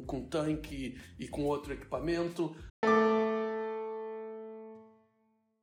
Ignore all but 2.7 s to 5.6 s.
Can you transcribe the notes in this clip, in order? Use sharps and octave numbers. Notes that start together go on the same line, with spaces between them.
A3 D6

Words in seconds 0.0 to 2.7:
com tanque e com outro equipamento,